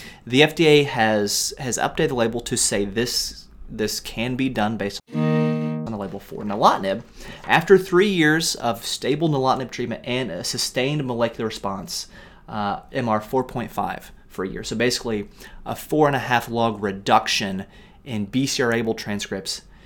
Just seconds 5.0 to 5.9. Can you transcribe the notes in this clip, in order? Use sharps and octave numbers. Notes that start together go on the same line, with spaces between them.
D#3 A#3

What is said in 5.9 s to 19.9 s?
on the label for nilotinib. After three years of stable nilotinib treatment and a sustained molecular response, uh, MR 4.5 for a year. So basically, a four and a half log reduction in BCR-ABL transcripts,